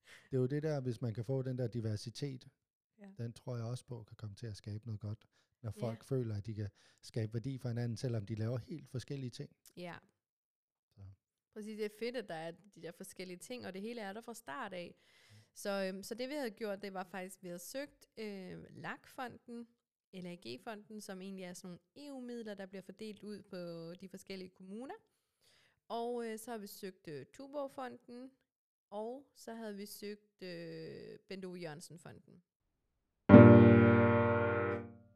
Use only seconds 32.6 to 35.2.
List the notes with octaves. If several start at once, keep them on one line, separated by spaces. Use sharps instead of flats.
G2 A#2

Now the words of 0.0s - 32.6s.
det er jo det der, hvis man kan få den der diversitet, Ja. den tror jeg også på, kan komme til at skabe noget godt. Når Ja. folk føler, at de kan skabe værdi for hinanden, selvom de laver helt forskellige ting. Ja. Præcis, det er fedt, at der er de der forskellige ting, og det hele er der fra start af. Så, øhm, så det vi havde gjort, det var faktisk, at vi havde søgt øh, LAG-fonden, LAG-fonden, som egentlig er sådan nogle EU-midler, der bliver fordelt ud på de forskellige kommuner. Og øh, så har vi søgt øh, Tuborg-fonden, og så havde vi søgt øh, Bendo Jørgensen-fonden.